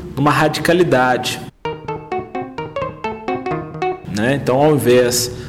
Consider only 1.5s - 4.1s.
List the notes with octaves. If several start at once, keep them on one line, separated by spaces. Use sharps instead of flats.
D#3 A#4
D#3 A4
A3 F#4
C4 F#4
D#3 A#4
C#5
D#3 C5
A3 A4
C4 F#4
F#4
D#3 F4
D#3
F#4